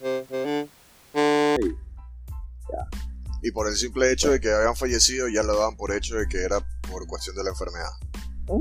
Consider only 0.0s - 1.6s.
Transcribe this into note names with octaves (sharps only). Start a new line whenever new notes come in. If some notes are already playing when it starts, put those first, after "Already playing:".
C3
C3
D3
D3